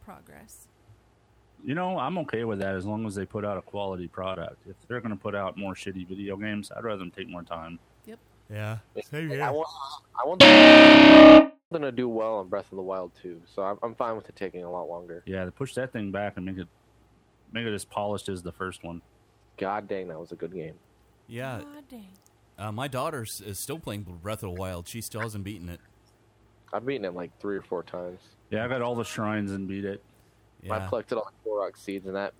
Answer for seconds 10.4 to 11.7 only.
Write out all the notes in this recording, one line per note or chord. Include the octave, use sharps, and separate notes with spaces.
C#4 D#4